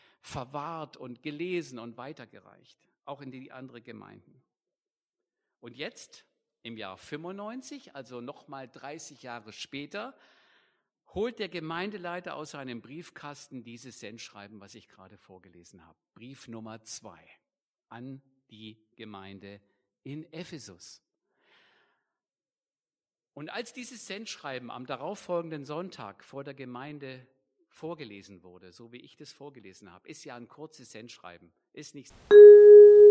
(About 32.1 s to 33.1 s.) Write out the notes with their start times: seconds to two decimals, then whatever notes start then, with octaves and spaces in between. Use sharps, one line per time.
32.31 G#4